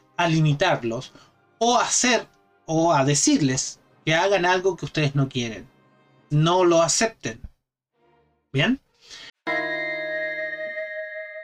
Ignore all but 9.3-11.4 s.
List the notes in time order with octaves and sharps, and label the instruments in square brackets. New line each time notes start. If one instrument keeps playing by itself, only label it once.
[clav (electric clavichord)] D#3 E4 F4 [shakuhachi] D#5 [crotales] G#6 A#6 C7